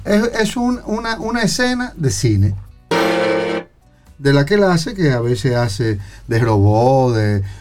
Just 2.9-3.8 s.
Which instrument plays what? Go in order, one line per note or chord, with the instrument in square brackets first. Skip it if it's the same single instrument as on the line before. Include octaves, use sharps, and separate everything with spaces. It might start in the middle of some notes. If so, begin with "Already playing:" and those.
[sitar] F2 G#2 A#4